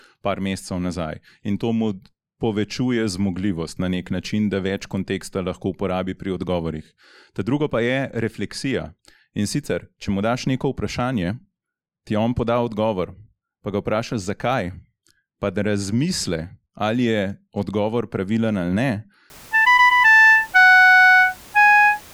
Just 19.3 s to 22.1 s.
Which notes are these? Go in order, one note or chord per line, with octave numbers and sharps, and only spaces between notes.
A5
B5
B5
B5
A5
F#5
G#5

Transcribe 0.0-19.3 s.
par mesecev nazaj. In to mu povečuje zmogljivost na nek način, da več konteksta lahko uporabi pri odgovorih. Ta drugo pa je refleksija. In sicer, če mu daš neko vprašanje, ti on poda odgovor, pa ga vprašaš, zakaj, pa da razmisle, ali je odgovor pravilen ali ne.